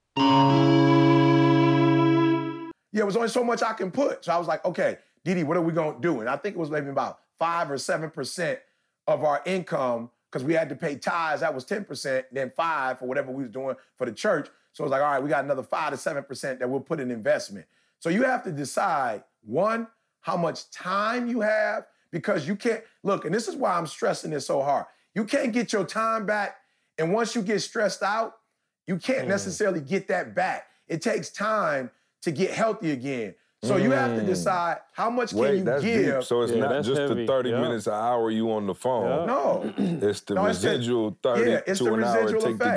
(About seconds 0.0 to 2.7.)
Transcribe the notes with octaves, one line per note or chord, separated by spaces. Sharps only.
C#3 A#5 C6
E4